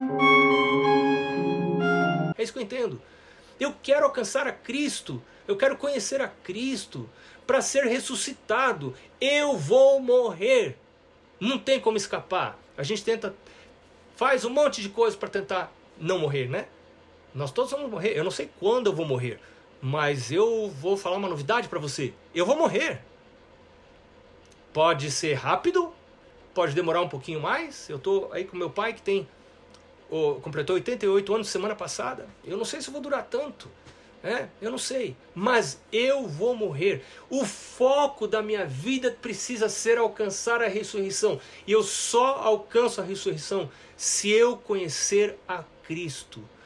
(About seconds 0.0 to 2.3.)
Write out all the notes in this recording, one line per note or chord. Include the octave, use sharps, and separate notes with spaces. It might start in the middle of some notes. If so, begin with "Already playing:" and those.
Already playing: C4
C#3
C#6
C#3
C#4 C6
C#3
G#5
C#3
C#4
F3
F3
C4 F5
D#3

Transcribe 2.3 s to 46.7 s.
É isso que eu entendo. Eu quero alcançar a Cristo. Eu quero conhecer a Cristo para ser ressuscitado. Eu vou morrer. Não tem como escapar. A gente tenta, faz um monte de coisa para tentar não morrer, né? Nós todos vamos morrer. Eu não sei quando eu vou morrer. Mas eu vou falar uma novidade para você. Eu vou morrer. Pode ser rápido, pode demorar um pouquinho mais. Eu tô aí com meu pai que tem oh, completou 88 anos semana passada. Eu não sei se vou durar tanto, É, eu não sei, mas eu vou morrer. O foco da minha vida precisa ser alcançar a ressurreição. E eu só alcanço a ressurreição se eu conhecer a Cristo.